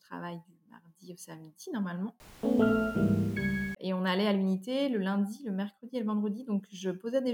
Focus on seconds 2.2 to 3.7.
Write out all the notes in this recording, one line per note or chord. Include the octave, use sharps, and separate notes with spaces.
A3 B3 C#4
A#1 A3 E5 F6
C#2 G#2 E3 G3 G#3 A#3
C#2 G3 G#6 C#7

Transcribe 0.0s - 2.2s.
je travaille du mardi au samedi normalement.